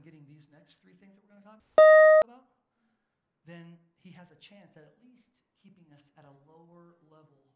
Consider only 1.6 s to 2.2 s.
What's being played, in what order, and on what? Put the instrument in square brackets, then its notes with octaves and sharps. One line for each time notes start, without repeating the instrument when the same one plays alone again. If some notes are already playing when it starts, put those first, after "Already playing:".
[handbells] D#5